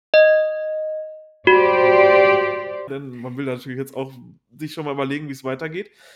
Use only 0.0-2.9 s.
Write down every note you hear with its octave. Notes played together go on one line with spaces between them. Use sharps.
D#5
F#4 G4 C5 D5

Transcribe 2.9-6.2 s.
denn man will natürlich jetzt auch sich schon mal überlegen, wie es weitergeht.